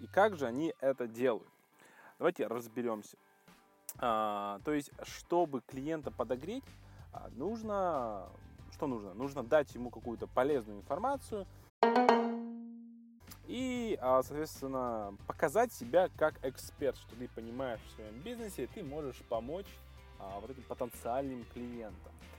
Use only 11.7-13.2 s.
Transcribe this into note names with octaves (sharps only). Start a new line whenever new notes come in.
A#3
B3
A#3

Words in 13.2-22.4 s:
и, а, соответственно, показать себя как эксперт, что ты понимаешь в своем бизнесе, и ты можешь помочь а, вот этим потенциальным клиентам.